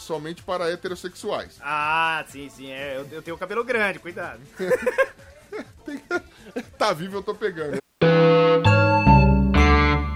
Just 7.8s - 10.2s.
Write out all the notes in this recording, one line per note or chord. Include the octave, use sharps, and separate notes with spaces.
E3 D4 B4
G#2 C#5 A5 F6
C2 C#3 G3
D2 D3 D6 C7